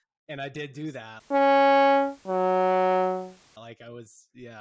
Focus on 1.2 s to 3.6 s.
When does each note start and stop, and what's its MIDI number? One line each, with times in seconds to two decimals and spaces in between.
1.32 2.09 61
2.28 3.33 54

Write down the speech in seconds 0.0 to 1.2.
And I did do that.